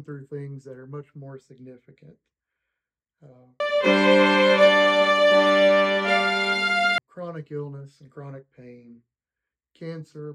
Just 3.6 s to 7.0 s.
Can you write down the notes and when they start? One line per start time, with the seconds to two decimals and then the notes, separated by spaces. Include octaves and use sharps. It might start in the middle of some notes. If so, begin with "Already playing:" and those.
Already playing: D5
3.84 G3 D4 C5
4.58 D5
5.32 G3 D4
6.06 F5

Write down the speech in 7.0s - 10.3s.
chronic illness and chronic pain, cancer,